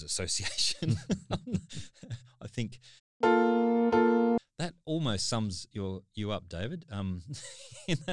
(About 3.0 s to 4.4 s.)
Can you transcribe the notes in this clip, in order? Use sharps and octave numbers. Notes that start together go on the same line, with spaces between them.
A#3 F4 A4
A#3 F4 A4